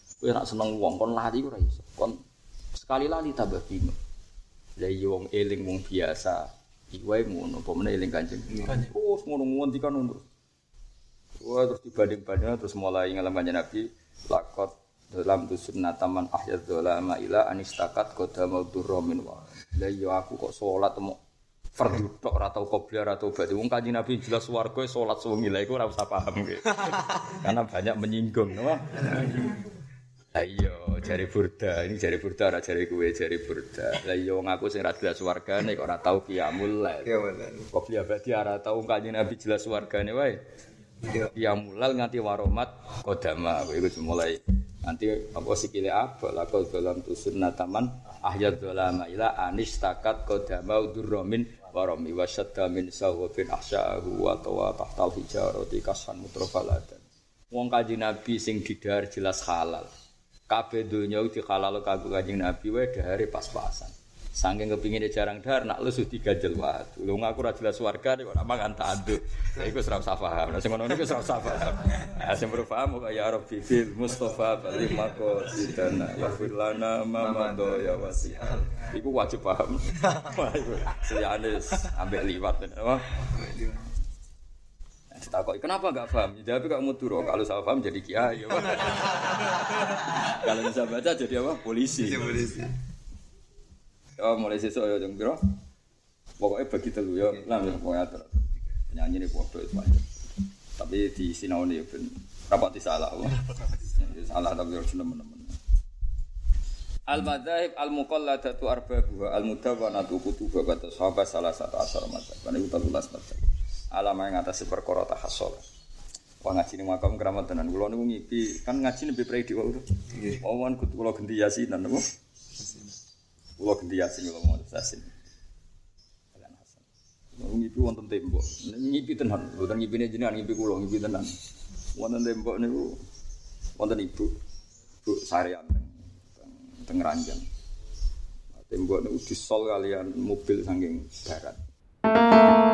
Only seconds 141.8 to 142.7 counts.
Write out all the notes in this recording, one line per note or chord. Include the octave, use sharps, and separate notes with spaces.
A3
A#3
A3
A3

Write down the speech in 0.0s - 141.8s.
Kowe nak seneng wong kon lali ora iso. Kon sekali lali tambah bingung. Lah iya wong eling wong biasa. Iku wae ngono, apa meneh eling Kanjeng. Terus ngono ngondikan ngono. Wah terus dibanding-banding terus mulai ngalam Kanjeng Nabi lakot dalam tu sunnataman ahyad dolama ila anistakat koda mau durromin wa. Lah iya aku kok sholat mau fardu tok ora tau qobliyah ora tau. Wong Kanjeng Nabi jelas warga salat suwengi lha iku ora usah paham Karena banyak menyinggung, no? Ayo, jari burda, ini jari burda, ora jari kue, jari burda. Lah iya wong aku sing ra jelas wargane kok ora tau lail. Qiyamul lail. Kok beli abadi ora tau kanjeng Nabi jelas wargane wae. Qiyamul lail nganti waromat kodama, kowe iku mulai nanti apa sikile apa la kau dalam tu sunnataman ahyad dolama ila anis takat kodama durromin waromi wasyadda min sawabin ahsya'ahu wa tawa tahtal hijarati kasan mutrofaladan. Wong kanjeng Nabi sing didar jelas halal. Kabeh donya di halal kanggo Kanjeng Nabi wae dahare pas-pasan. Saking kepingin jarang dahar nak lesu diganjel wae. Lu ngaku ora jelas warga nek ora mangan tanduk. Ya iku ora usah paham. Lah sing ngono niku ora usah paham. Ah sing perlu paham kok ya Rabbi fil Mustafa bali mako sidana wa firlana mamado ya wasial. Iku wajib paham. Wah iku siyane ambek liwat. Kok kenapa nggak paham? Ya, tapi kamu turun kalau saya paham jadi kiai. Ya, kalau bisa baca jadi apa? Polisi. Jadi polisi. Oh, mulai sesuk ya jeng piro? Pokoknya bagi telu ya, lah ya pokoknya atur. Penyanyi ini podo itu aja. Tapi di sinau ini ben rapat di salah. Ya, Salah tapi harus teman-teman. Al madzhab al muqalladatu arba'u al mudawwanatu kutuba kata sahabat salah satu asal madzhab. Kan itu 13 madzhab. Alama yang atas perkara tahassol. Wah ngaji ning makam keramat tenan. Kula niku ngipi, kan ngaji lebih predi wae. Nggih. Wawan kudu kula ganti yasinan napa? Kula ganti yasin kula mau yasin. Kalian Hasan. Ngipi wonten tembok. Ngipi tenan, mboten ngipine jenengan ngipi kula ngipi tenan. Wonten tembok niku wonten ibu. Bu sarean teng teng, ranjang. Tembok niku disol kalian mobil saking barat.